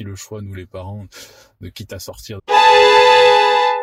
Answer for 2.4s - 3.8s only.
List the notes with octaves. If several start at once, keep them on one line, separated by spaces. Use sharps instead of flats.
G#4 B4 A5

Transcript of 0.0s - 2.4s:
le choix, nous les parents, de quitte à sortir,